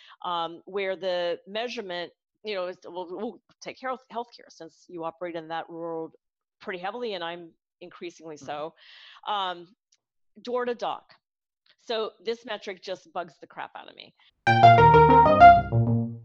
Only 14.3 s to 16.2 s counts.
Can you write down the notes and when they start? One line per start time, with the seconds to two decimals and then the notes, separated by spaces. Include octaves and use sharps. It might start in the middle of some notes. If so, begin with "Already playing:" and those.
14.47 A#2 G5
14.63 A#2 F5
14.78 D#2 A#4
14.93 D#2 A#4
15.09 C4 A#4
15.25 G2 D#5
15.40 C2 F5
15.57 C2
15.72 A#2
15.87 A#2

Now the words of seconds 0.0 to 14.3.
um, where the measurement you know, we'll, we'll take care of healthcare since you operate in that world pretty heavily, and I'm increasingly mm-hmm. so. Um, door to doc. So this metric just bugs the crap out of me